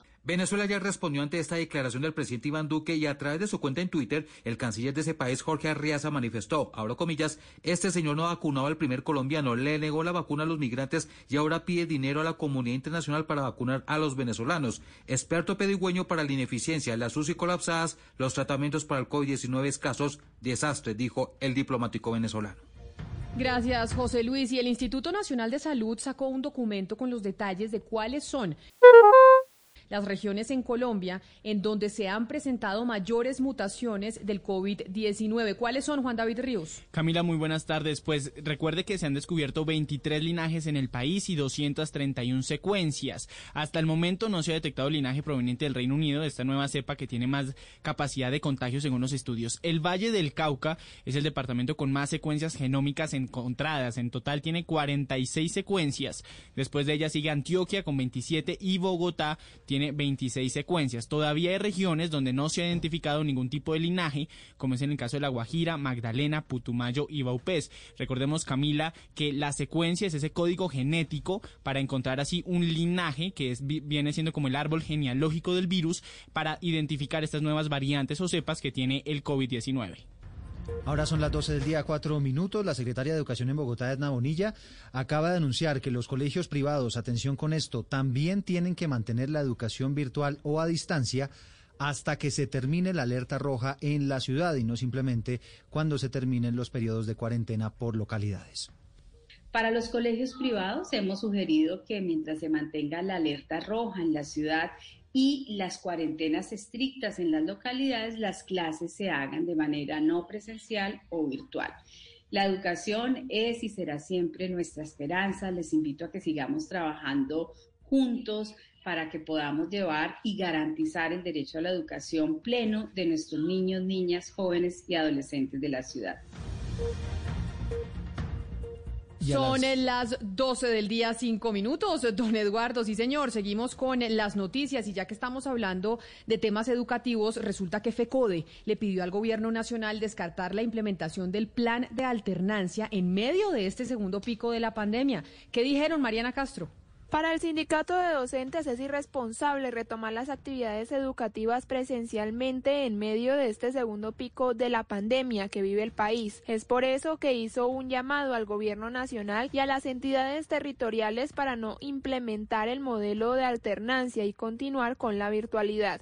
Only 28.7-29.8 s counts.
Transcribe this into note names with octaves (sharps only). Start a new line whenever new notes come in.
B4
A#4
G#4
C5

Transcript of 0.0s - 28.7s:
Venezuela ya respondió ante esta declaración del presidente Iván Duque y a través de su cuenta en Twitter, el canciller de ese país, Jorge Arriaza, manifestó, abro comillas, este señor no vacunado al primer colombiano, le negó la vacuna a los migrantes y ahora pide dinero a la comunidad internacional para vacunar a los venezolanos. Experto pedigüeño para la ineficiencia, las UCI colapsadas, los tratamientos para el COVID-19 escasos, desastre, dijo el diplomático venezolano. Gracias, José Luis. Y el Instituto Nacional de Salud sacó un documento con los detalles de cuáles son